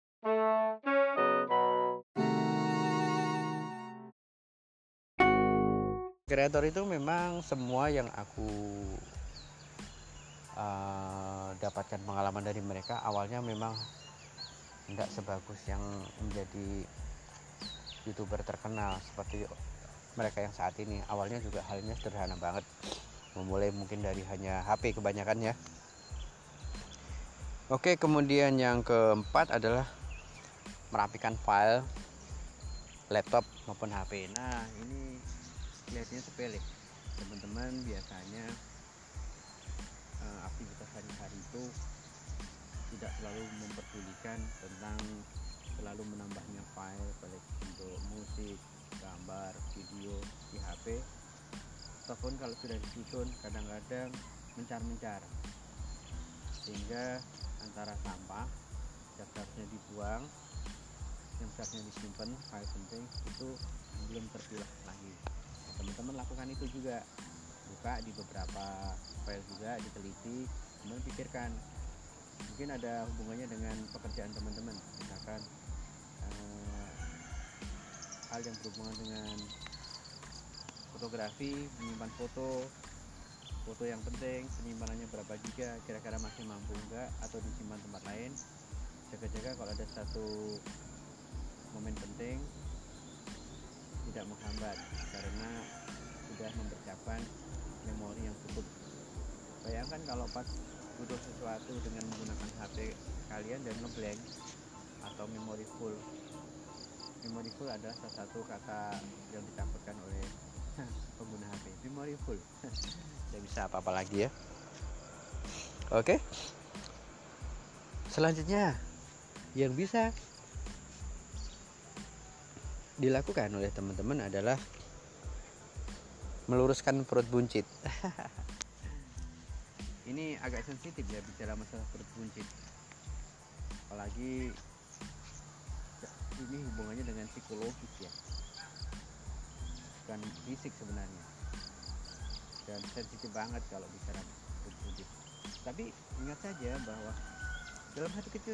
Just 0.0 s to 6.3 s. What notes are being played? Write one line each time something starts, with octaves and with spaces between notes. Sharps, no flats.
A3
C#4
C#3 F#3 B3 D#5
B2 F#3 B5
C3 D#3 G3 A3 F#4 A#5
G#1 F#4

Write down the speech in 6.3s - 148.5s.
kreator itu memang semua yang aku uh, dapatkan pengalaman dari mereka awalnya memang tidak sebagus yang menjadi youtuber terkenal seperti mereka yang saat ini. Awalnya juga halnya sederhana banget. Memulai mungkin dari hanya HP kebanyakan ya. Oke kemudian yang keempat adalah merapikan file laptop maupun HP nah ini kelihatannya sepele. Teman-teman biasanya uh, aktivitas hari-hari itu tidak selalu memperdulikan tentang selalu menambahnya file baik untuk musik, gambar, video di HP ataupun kalau sudah disusun kadang-kadang mencar-mencar. Sehingga antara sampah yang seharusnya dibuang yang seharusnya disimpan file penting itu belum terpilah lagi. Teman-teman lakukan itu juga. Buka di beberapa file juga diteliti kemudian pikirkan mungkin ada hubungannya dengan pekerjaan teman-teman. Misalkan eh, hal yang berhubungan dengan fotografi menyimpan foto foto yang penting penyimpanannya berapa giga kira-kira masih mampu enggak atau disimpan tempat lain. Jaga-jaga kalau ada satu momen penting tidak menghambat karena sudah mempersiapkan memori yang cukup bayangkan kalau pas butuh sesuatu dengan menggunakan HP kalian dan ngeblank atau memori full. Memori full adalah salah satu kata yang dicampurkan oleh pengguna HP memori full. Tidak bisa apa-apa lagi ya. Oke. Selanjutnya yang bisa dilakukan oleh teman-teman adalah meluruskan perut buncit ini agak sensitif ya bicara masalah perut buncit apalagi ini hubungannya dengan psikologis ya. Bukan fisik sebenarnya. Dan sensitif banget kalau bicara berwujud tapi ingat saja bahwa dalam hati kecil